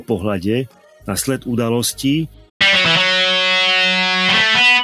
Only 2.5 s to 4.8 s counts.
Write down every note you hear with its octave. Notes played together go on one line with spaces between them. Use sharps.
G3
F#3
E3
F#3
G3
A3
B3